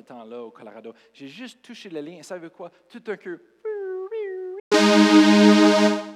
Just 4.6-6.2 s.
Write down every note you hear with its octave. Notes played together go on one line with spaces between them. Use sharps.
G#3 D#4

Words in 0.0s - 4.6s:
temps-là au Colorado. J'ai juste touché la ligne et ça veut quoi? Tout d'un coup,